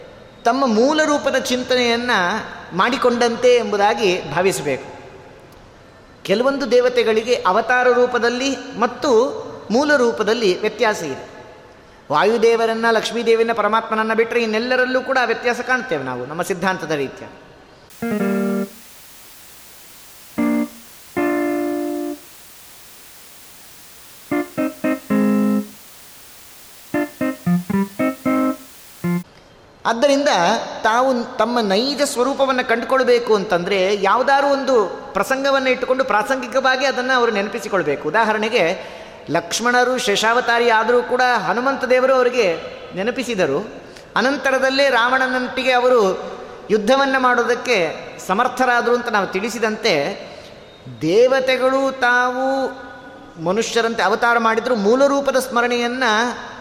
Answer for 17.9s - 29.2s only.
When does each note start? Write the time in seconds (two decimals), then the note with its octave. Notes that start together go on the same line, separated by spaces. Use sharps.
18.02 A#3
18.11 G#3
18.20 G3 A#3
20.38 A#3 D4
21.17 D4 F4
24.31 D4 F4
24.58 C4 D#4
24.84 C4 D#4
25.10 G#3 C4
26.94 D4 F4
27.21 C4 D#4
27.46 F3
27.70 G#3
27.73 G3
27.99 C4 D#4
28.26 C4 D#4
29.04 F3